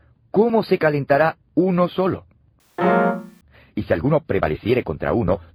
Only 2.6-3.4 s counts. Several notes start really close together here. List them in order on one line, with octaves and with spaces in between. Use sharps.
F3 F#3 G#3 F4 A#3